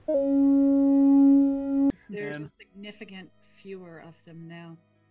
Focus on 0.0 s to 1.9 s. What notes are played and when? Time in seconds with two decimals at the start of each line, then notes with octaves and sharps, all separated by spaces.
0.08 D#4
0.14 C#4